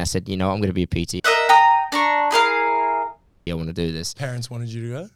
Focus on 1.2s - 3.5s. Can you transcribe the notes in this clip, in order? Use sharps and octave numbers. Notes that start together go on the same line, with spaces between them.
A#4 D#5 E5 F#5
G5 A#5 D#6
D4 A#5 C#6
E4 G#4 A#4 F5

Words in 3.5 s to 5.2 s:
I want to do this. Parents wanted you to go.